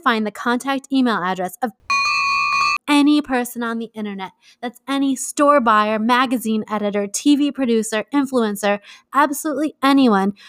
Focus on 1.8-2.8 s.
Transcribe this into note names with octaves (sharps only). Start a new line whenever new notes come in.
C#6
D6
C#6
D6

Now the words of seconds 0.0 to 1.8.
find the contact email address of